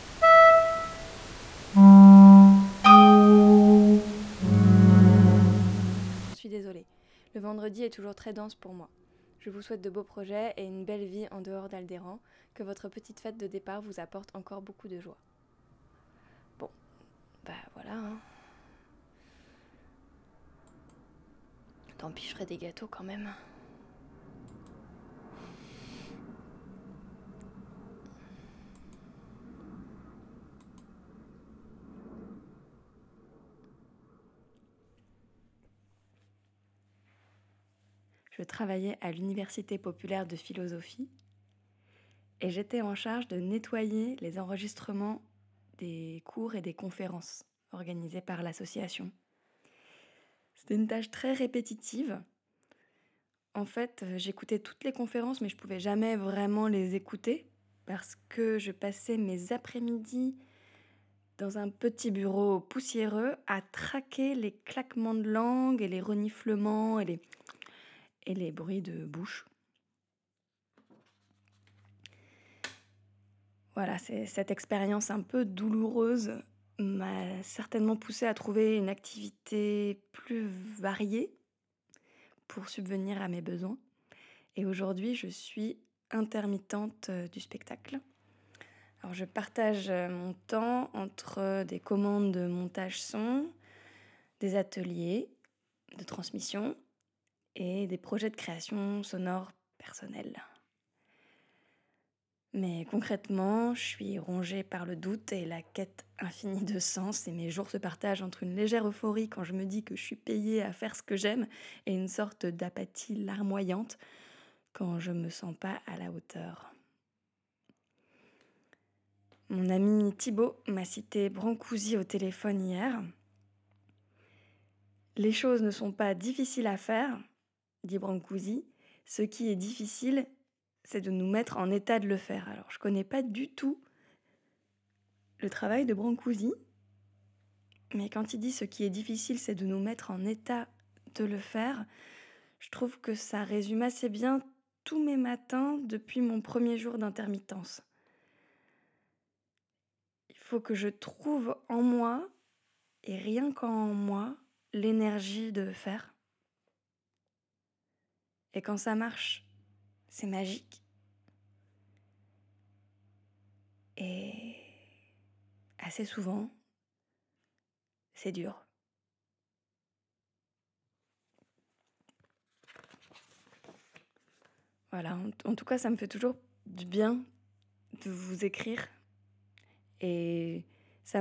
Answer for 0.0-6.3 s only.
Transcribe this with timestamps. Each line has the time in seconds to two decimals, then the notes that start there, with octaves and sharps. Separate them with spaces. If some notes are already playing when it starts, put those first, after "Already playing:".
0.23 E5
1.76 G3
2.84 G#3 G5 D#6
4.41 G#2 F#3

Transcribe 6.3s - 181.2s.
suis désolée. Le vendredi est toujours très dense pour moi. Je vous souhaite de beaux projets et une belle vie en dehors d'Aldéran, que votre petite fête de départ vous apporte encore beaucoup de joie. Bon, bah voilà. Hein. Tant pis, je ferai des gâteaux quand même. Je travaillais à l'Université populaire de philosophie et j'étais en charge de nettoyer les enregistrements des cours et des conférences organisées par l'association. C'était une tâche très répétitive. En fait, j'écoutais toutes les conférences, mais je pouvais jamais vraiment les écouter parce que je passais mes après-midi dans un petit bureau poussiéreux à traquer les claquements de langue et les reniflements et les, et les bruits de bouche. Voilà, cette expérience un peu douloureuse m'a certainement poussé à trouver une activité plus variée pour subvenir à mes besoins. Et aujourd'hui, je suis intermittente du spectacle. Alors, je partage mon temps entre des commandes de montage son, des ateliers de transmission et des projets de création sonore personnelle. Mais concrètement, je suis rongée par le doute et la quête infinie de sens, et mes jours se partagent entre une légère euphorie quand je me dis que je suis payée à faire ce que j'aime, et une sorte d'apathie larmoyante quand je me sens pas à la hauteur. Mon ami Thibaut m'a cité Brancusi au téléphone hier. Les choses ne sont pas difficiles à faire, dit Brancusi. Ce qui est difficile, c'est de nous mettre en état de le faire. Alors, je connais pas du tout le travail de Brancusi, mais quand il dit ce qui est difficile, c'est de nous mettre en état de le faire, je trouve que ça résume assez bien tous mes matins depuis mon premier jour d'intermittence. Il faut que je trouve en moi, et rien qu'en moi, l'énergie de faire. Et quand ça marche, c'est magique. Et assez souvent, c'est dur. Voilà, en, tout cas, ça me fait toujours du bien de vous écrire. Et ça